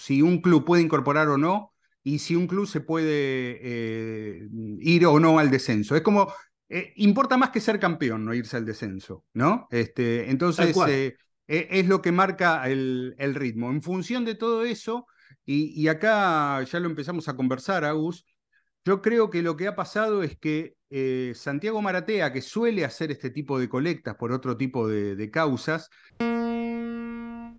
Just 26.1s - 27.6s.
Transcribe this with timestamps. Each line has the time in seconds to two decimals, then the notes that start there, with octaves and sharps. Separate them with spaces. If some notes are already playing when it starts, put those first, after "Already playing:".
26.20 A#3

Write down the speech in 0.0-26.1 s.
Si un club puede incorporar o no, y si un club se puede ir o no al descenso. Es como, importa más que ser campeón, no irse al descenso, ¿no? Este, entonces, e, es lo que marca el, ritmo. En función de todo eso, y, y, acá ya lo empezamos a conversar, Agus, yo creo que lo que ha pasado es que eh, Santiago Maratea, que suele hacer este tipo de colectas por otro tipo de, causas,